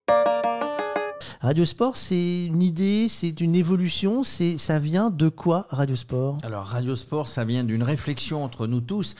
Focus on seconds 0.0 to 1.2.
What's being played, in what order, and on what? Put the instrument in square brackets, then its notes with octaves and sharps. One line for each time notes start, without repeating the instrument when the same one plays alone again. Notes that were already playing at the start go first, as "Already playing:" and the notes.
[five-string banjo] A#3 [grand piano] D5
[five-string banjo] A#3
A#3
D4
G#4
G#4